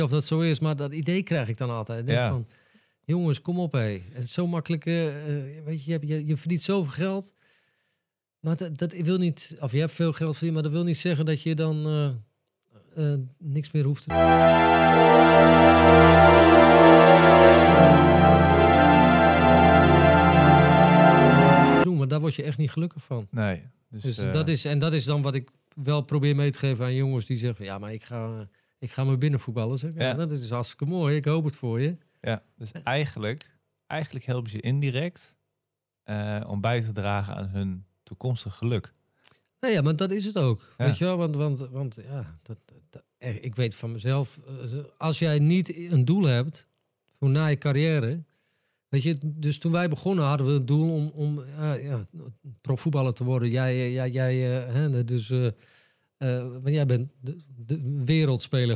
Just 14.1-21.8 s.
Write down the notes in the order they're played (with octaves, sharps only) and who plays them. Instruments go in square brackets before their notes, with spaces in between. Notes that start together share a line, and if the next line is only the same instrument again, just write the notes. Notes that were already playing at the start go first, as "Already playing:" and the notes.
Already playing: [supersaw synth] E2 E3 E5 G5
F5 A5
E5 G5
A#4 D5
E4
F4
A#4 D5
C#5 E5
D5 F5
E2 D3 F3 E5 G5
F5 A5
E2 C#3 F3 F5 A5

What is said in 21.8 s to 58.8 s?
doen. Maar daar word je echt niet gelukkig van. Nee. Dus, Dus dat is, en dat is dan wat ik wel probeer mee te geven aan jongens die zeggen, van, ja, maar ik ga, ik ga me. Zeg. Ja. Ja. dat is hartstikke mooi, ik hoop het voor je. Ja, dus eigenlijk, eigenlijk helpen ze indirect eh, om bij te dragen aan hun toekomstig geluk. Nou ja, maar dat is het ook. Ja. Weet je wel? Want, want, want ja, dat, dat- eh, ik weet van mezelf, eh, als jij niet een doel hebt voor na je carrière. Weet je, dus toen wij begonnen hadden we het doel om, om ja, ja, profvoetballer te worden. Jij, jij, jij hè, dus, want jij bent de, de wereldspeler